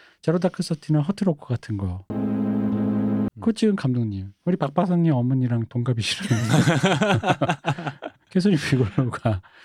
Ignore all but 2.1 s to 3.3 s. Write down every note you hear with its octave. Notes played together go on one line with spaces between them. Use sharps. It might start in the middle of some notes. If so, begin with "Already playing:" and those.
Already playing: A2 G#3 C4
A2 G#3 C4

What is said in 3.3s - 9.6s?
음. 그거 찍은 감독님. 우리 박박사님 어머니랑 동갑이시라는. 비글로가